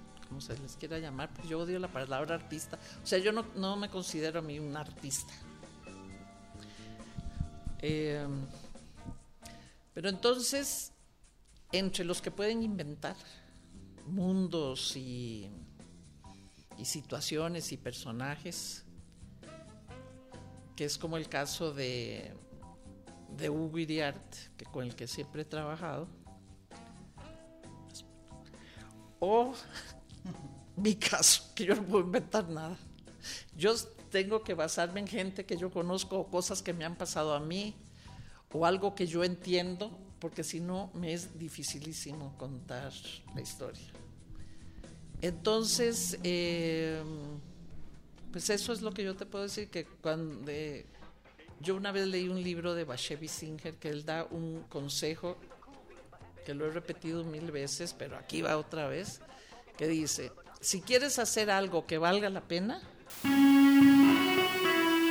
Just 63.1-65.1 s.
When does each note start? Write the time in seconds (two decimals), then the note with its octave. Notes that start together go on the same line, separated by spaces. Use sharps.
63.25 C#4
63.81 C#4
64.03 E4
64.09 F#4
64.38 F#4
64.65 E4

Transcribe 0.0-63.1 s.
como se les quiera llamar, pues yo odio la palabra artista. O sea, yo no, me considero a mí un artista. Eh, pero entonces, entre los que pueden inventar, mundos y, situaciones y personajes, que es como el caso de, de Hugo Iriart, que con el que siempre he trabajado, o mi caso, que yo no puedo inventar nada. Yo tengo que basarme en gente que yo conozco o cosas que me han pasado a mí o algo que yo entiendo porque si no me es dificilísimo contar la historia. Entonces, eh, pues eso es lo que yo te puedo decir, que cuando yo una vez leí un libro de Bashevi Singer que él da un consejo, que lo he repetido mil veces, pero aquí va otra vez, que dice, si quieres hacer algo que valga la pena,